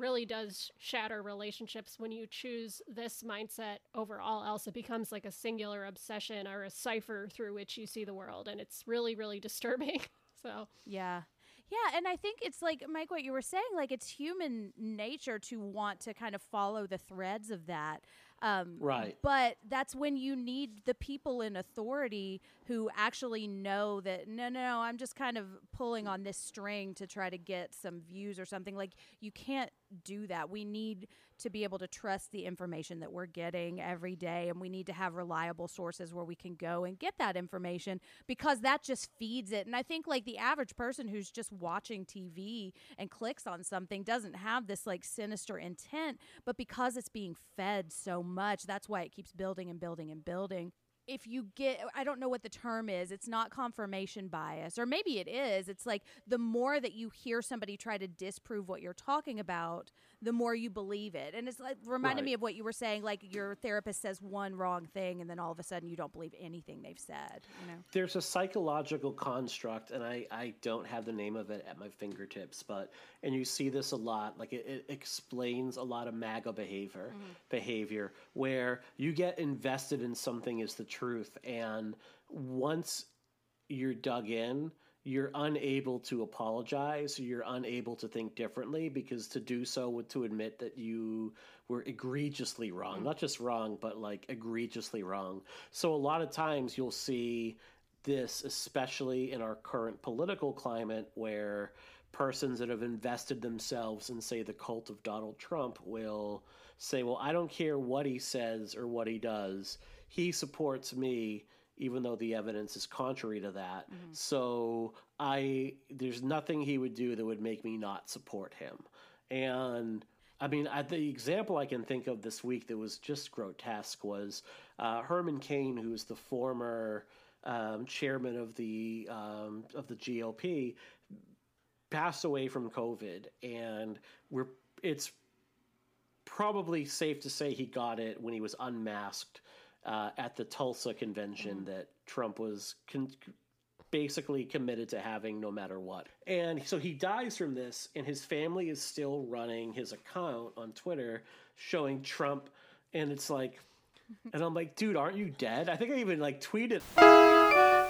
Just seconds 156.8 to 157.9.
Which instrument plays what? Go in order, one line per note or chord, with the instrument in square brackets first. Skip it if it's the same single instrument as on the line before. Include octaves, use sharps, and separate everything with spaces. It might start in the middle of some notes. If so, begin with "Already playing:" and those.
[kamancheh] E4 [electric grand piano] G#4 F5
[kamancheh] F#4 D5 [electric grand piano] D7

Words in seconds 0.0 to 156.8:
really does shatter relationships when you choose this mindset over all else. It becomes like a singular obsession or a cipher through which you see the world. And it's really, really disturbing. So, Yeah. Yeah, and I think it's like Mike what you were saying like it's human nature to want to kind of follow the threads of that. Um, Right. But that's when you need the people in authority who actually know that no, no, no, I'm just kind of pulling on this string to try to get some views or something. Like you can't do that. We need to be able to trust the information that we're getting every day, and we need to have reliable sources where we can go and get that information because that just feeds it. And I think like the average person who's just watching TV and clicks on something doesn't have this like sinister intent, but because it's being fed so much, that's why it keeps building and building and building if you get i don't know what the term is it's not confirmation bias or maybe it is it's like the more that you hear somebody try to disprove what you're talking about the more you believe it. And it's like reminded me of what you were saying like your therapist says one wrong thing and then all of a sudden you don't believe anything they've said you know? There's a psychological construct and I, I don't have the name of it at my fingertips but and you see this a lot like it, it explains a lot of maga behavior mm-hmm. behavior where you get invested in something as the truth. And once you're dug in you're unable to apologize. You're unable to think differently because to do so would to admit that you were egregiously wrong. Not just wrong but like egregiously wrong. So a lot of times you'll see this especially in our current political climate where persons that have invested themselves in say the cult of Donald Trump will say well I don't care what he says or what he does he supports me even though the evidence is contrary to that. So I there's nothing he would do that would make me not support him. And I mean, I, the example I can think of this week that was just grotesque was uh, Herman Cain, who's the former um, chairman of the um, of the GOP, passed away from COVID, and we're it's probably safe to say he got it when he was unmasked uh, at the Tulsa convention that Trump was con- basically committed to having no matter what. And so he dies from this, and his family is still running his account on Twitter showing Trump, and it's like. And I'm like, dude, aren't you dead? I think I even like tweeted.